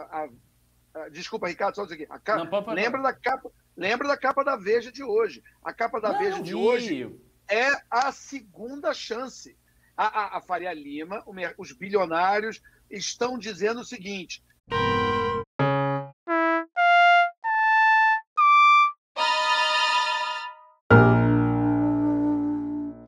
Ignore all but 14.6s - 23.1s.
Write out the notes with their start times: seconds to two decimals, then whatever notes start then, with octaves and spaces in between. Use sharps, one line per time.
14.72 F1 G#2 B3 A#4 G5 B5 C6
15.59 C#3
16.29 E4
16.79 F5
17.46 A5
18.39 D6
19.18 D#5 A#5 B5 F6 A6
20.90 A#1 G4 A#4 F6
21.22 D4